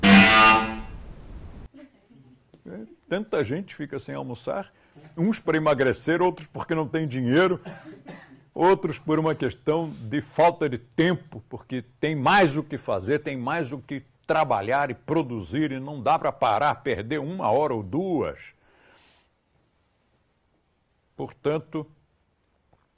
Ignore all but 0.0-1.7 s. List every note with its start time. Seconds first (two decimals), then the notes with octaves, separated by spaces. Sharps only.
0.04 G2
0.12 A2